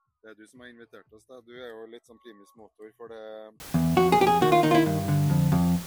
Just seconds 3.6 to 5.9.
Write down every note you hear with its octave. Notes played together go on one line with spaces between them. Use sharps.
E2
F2 F#4
G#4
F2 G4
G#4
D#3 F#4
F4
D#3 D#4
F4
E4
G2
D3
F2
F2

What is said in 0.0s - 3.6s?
Det er du som har invitert oss. da. Du er jo litt sånn primus motor for det